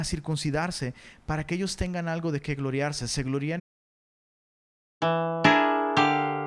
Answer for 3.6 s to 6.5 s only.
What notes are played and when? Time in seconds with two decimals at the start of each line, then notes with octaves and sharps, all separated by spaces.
5.02 E3
5.44 D4 E4 G#4 A#4
5.96 D3 G4 F5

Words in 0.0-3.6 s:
circuncidarse para que ellos tengan algo de qué gloriarse. Se glorían